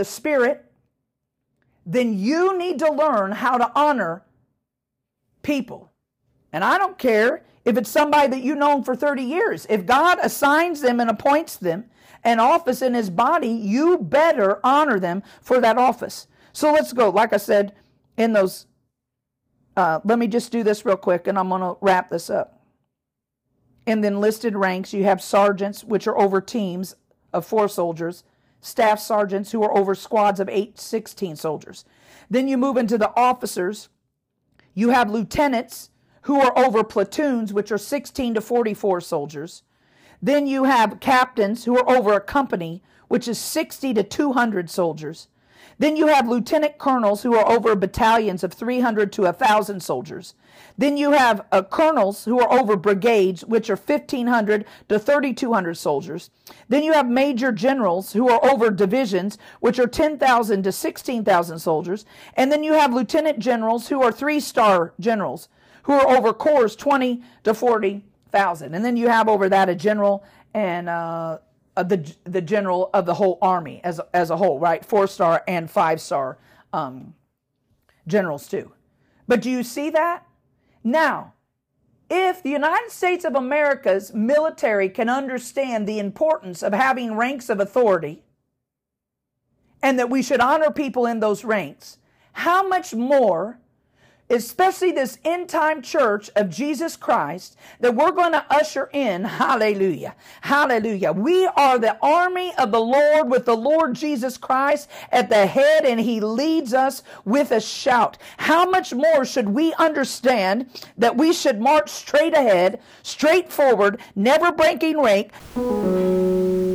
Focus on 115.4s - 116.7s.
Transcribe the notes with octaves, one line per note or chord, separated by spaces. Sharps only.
B3
G#3
F#3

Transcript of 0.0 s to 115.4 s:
Spirit, then you need to learn how to honor people. And I don't care if it's somebody that you've known for 30 years. If God assigns them and appoints them, an office in his body, you better honor them for that office. So let's go. Like I said, in those, uh, let me just do this real quick and I'm going to wrap this up. In the enlisted ranks, you have sergeants, which are over teams of four soldiers, staff sergeants, who are over squads of eight, 16 soldiers. Then you move into the officers. You have lieutenants who are over platoons, which are 16 to 44 soldiers. Then you have captains who are over a company, which is 60 to 200 soldiers. Then you have lieutenant colonels who are over battalions of 300 to 1,000 soldiers. Then you have uh, colonels who are over brigades, which are 1,500 to 3,200 soldiers. Then you have major generals who are over divisions, which are 10,000 to 16,000 soldiers. And then you have lieutenant generals who are three star generals, who are over corps 20 to 40 thousand, and then you have over that a general and uh, the the general of the whole army as as a whole, right? Four star and five star um, generals too. But do you see that now? If the United States of America's military can understand the importance of having ranks of authority and that we should honor people in those ranks, how much more especially this end time church of Jesus Christ that we're going to usher in. Hallelujah. Hallelujah. We are the army of the Lord with the Lord Jesus Christ at the head and he leads us with a shout. How much more should we understand that we should march straight ahead, straight forward, never breaking rank,